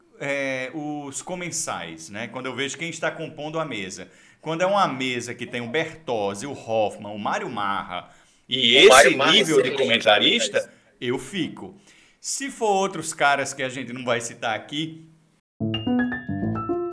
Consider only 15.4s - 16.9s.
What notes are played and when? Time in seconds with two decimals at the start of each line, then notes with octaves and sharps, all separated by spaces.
15.60 A2
15.74 F7
15.87 B3
15.99 G#6
16.12 A6
16.29 G2
16.42 A1
16.55 E6
16.69 F4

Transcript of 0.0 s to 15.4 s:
é, os comensais, né? Quando eu vejo quem está compondo a mesa. Quando é uma mesa que tem o Bertozzi, o Hoffman, o Mário Marra e o esse nível de comentarista, eu fico. Se for outros caras que a gente não vai citar aqui,